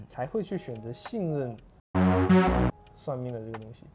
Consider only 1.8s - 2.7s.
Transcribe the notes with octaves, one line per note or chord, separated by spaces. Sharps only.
F#2
F#3
B1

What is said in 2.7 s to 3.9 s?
算命的这个东西。